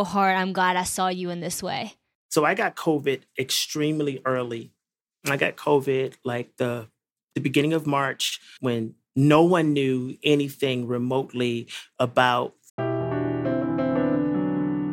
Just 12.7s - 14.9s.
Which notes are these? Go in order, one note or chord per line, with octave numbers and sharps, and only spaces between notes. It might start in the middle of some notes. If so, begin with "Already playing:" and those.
B2 E4 G4
E2
D4 F#4
E2
D3 C4 E4
C4 E4
E2
C4 E4
E2
B3 D4
D3
F#3
D3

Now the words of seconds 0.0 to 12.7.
hard, I'm glad I saw you in this way? So I got COVID extremely early I got COVID like the the beginning of March when no one knew anything remotely about